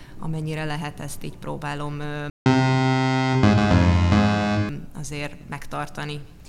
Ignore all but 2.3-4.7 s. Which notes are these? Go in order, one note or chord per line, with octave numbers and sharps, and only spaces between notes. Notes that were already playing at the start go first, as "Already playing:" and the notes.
C3
G#2
G#2
F2
G#2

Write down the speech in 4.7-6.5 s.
azért megtartani.